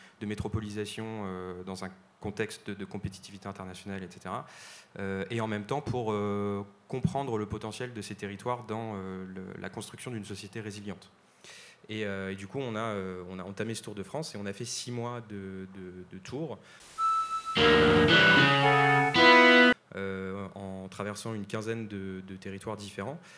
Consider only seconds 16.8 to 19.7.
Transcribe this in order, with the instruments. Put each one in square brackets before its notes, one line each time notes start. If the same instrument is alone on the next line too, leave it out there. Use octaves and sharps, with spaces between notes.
[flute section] E6
[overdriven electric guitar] D2 A#3
[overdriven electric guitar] E3 G3 [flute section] F#6
[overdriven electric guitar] C#3
[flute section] A4 F#5 G#5
[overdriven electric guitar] B3 [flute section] E4 F4 B4